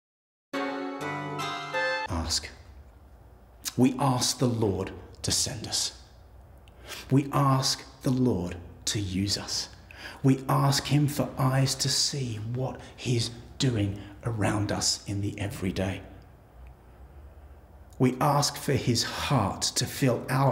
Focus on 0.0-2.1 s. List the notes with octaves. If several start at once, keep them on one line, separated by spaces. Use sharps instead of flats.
C#4 F#4 G#4 A4 C5 C#5
G2 D3 F#5 B5
F4 G4 G#4 C6 E6
G#4 C5 A5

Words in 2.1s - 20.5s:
ask. We ask the Lord to send us. We ask the Lord to use us. We ask Him for eyes to see what He's doing around us in the everyday. We ask for His heart to fill our